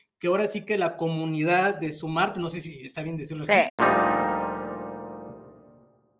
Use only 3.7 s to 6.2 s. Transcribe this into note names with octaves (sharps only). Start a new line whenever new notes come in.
D2 A#2 F3 G3 D#4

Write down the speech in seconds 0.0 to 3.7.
que ahora sí que la comunidad de Sumarte, no sé si está bien decirlo así,